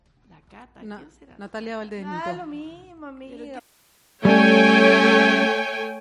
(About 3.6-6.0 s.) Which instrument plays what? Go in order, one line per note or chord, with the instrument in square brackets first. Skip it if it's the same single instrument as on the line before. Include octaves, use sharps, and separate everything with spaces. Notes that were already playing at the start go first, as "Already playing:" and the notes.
[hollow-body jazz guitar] G3 C#4 [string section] A3 [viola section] C#5 G5 G#5